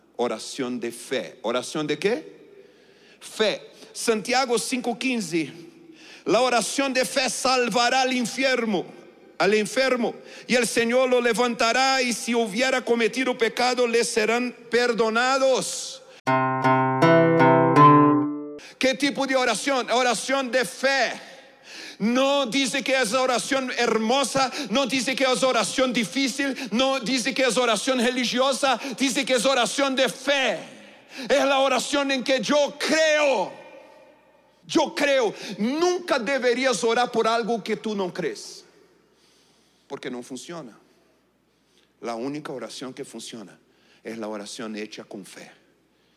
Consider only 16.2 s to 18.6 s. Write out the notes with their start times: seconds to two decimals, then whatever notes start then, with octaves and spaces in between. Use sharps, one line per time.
16.27 C3
16.64 C3
17.02 E3
17.39 C3
17.76 D3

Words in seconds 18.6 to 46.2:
¿Qué tipo de oración? Oración de fe. No dice que es oración hermosa, no dice que es oración difícil, no dice que es oración religiosa, dice que es oración de fe. Es la oración en que yo creo Yo creo, nunca deberías orar por algo que tú no crees, porque no funciona. La única oración que funciona es la oración hecha con fe.